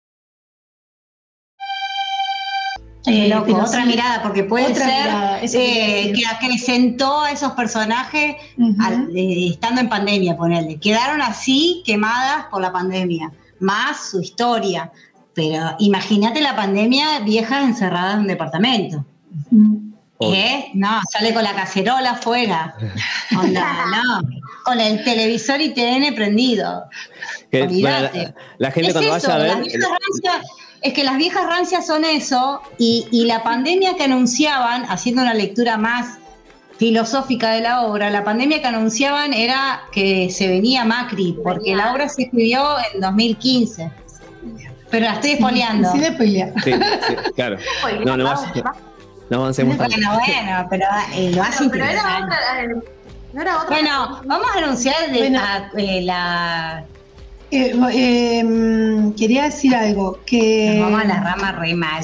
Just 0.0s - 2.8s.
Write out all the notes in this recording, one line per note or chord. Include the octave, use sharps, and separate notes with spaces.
G5 G6